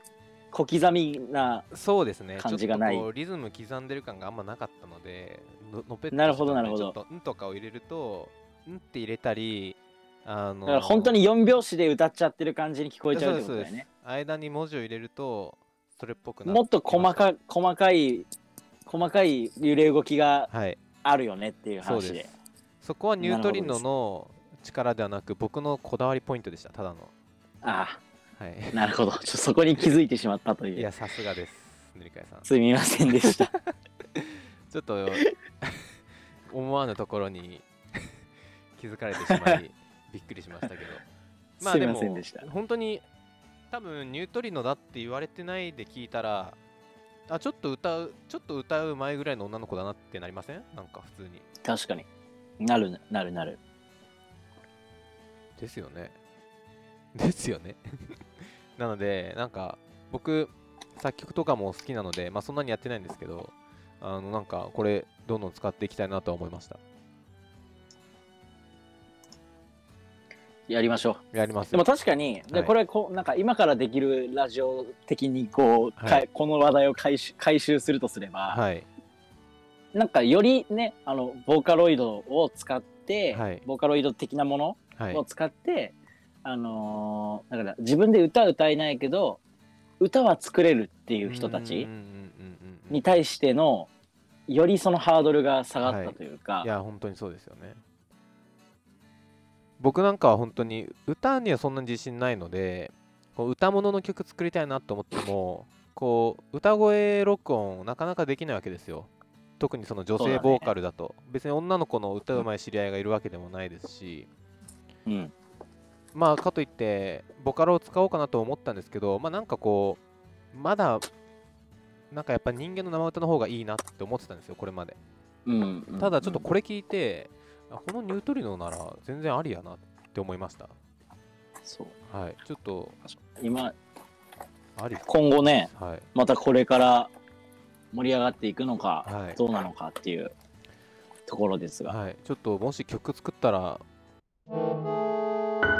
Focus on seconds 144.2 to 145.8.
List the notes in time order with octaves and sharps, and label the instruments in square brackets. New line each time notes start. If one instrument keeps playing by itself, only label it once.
[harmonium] D#3 E3 A3
A3 G#4
[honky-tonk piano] F#6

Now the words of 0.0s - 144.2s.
小刻みな、そうですね。感リズム刻んでる感があんまなかったのでののぺっとなるほどなるほど。ちょっと「ん」とかを入れると「ん」って入れたり あのだから本当に4拍子で歌っちゃってる感じに聞こえちゃうってことだよね。間に文字を入れるとそれっぽくなもっと細か細かい、細かい揺れ動きがはい。あるよねっていう話で。そうです。そこはニュートリノの力ではなく僕のこだわりポイントでしたただのあはいあ、なるほど。ちょっとそこに気づいてしまったという。いやさすがです塗り替えさんすみませんでした。ちょっと思わぬところに気づかれてしまいびっくりしましたけどませんでした。本当に多分ニュートリノだって言われてないで聞いたらあちょっと歌うちょっと歌う前ぐらいの女の子だなってなりません？なんか普通に確かに。なるなるなる。ですよねですよね。なのでなんか僕作曲とかも好きなのでまあそんなにやってないんですけどあのなんかこれどんどん使っていきたいなとは思いました。やりましょう。やりますでも確かに、ではい。これこうなんか今からできるラジオ的にこう、かはい。この話題を回収回収するとすれば、はい。なんかよりねあのボーカロイドを使って、はい。ボーカロイド的なものはい。を使って、あのーだから自分で歌歌えないけど歌は作れるっていう人たちに対してのよりそのハードルが下がったというか、い。や本当にそうですよね。僕なんかは本当に歌にはそんなに自信ないのでこう歌物の曲作りたいなと思ってもこう歌声録音なかなかできないわけですよ。特にその女性ボーカルだと。別に女の子の歌うまい知り合いがいるわけでもないですし。うん、まあかといってボカロを使おうかなと思ったんですけどまあなんかこうまだなんかやっぱ人間の生歌の方がいいなって思ってたんですよこれまでうんうんただちょっとこれ聞いて、あこのニュートリノなら全然ありやなって思いました。そうはい。ちょっと、今あり今後ねはい。またこれから盛り上がっていくのか、はいどうなのかっていうところですが、はい。ちょっと、もし曲作ったら、